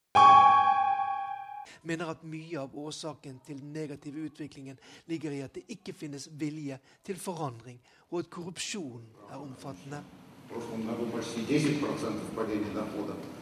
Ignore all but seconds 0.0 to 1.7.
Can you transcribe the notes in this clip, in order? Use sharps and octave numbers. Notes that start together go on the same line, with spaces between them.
G5 G#5 C#6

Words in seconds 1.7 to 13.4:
mener at mye av årsaken til den negative utviklingen ligger i at det ikke finnes vilje til forandring, og at korrupsjonen er omfattende. В прошлом году почти 10% падения дохода,